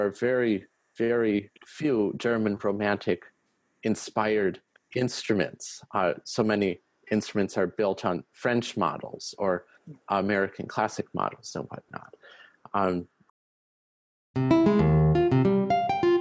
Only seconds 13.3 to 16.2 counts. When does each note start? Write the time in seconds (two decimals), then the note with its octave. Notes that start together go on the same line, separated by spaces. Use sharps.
14.36 C3
14.51 E4
14.66 G#3
14.79 D#2
15.15 F4
15.32 C3
15.45 G3
15.70 F5
15.89 G5
16.03 F4